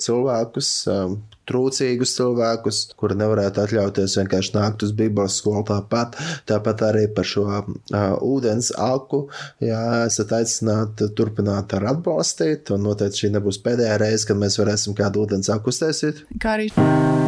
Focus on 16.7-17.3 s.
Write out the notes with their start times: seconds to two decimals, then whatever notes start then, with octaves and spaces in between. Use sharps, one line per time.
16.77 C3 D#3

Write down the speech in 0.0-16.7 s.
cilvēkus. Trūcīgus cilvēkus, kuri nevarētu atļauties vienkārši nākt uz Bībeles skolu tāpat, tāpat arī par šo uh, ūdens aku. Jā, esat aicināti turpināt ar atbalstīt, un noteikti šī nebūs pēdējā reize, kad mēs varēsim kādu ūdens aku uztaisīt. Kā arī